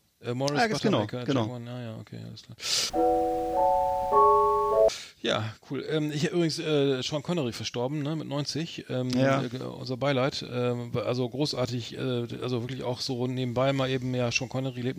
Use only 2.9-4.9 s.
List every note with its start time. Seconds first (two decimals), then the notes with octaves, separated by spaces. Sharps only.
2.93 E4 B4 D5 F#5
3.53 C#5 F#5 A5
4.12 G#4 D5 A5 C#6
4.71 A4 C#5 E5